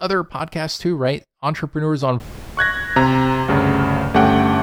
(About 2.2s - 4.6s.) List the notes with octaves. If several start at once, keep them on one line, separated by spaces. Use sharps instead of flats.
C#6 F#6 G#6 A#6
C3 A#5
D2 G2 C#3
G1 A3 C#4 G4 F#5 G5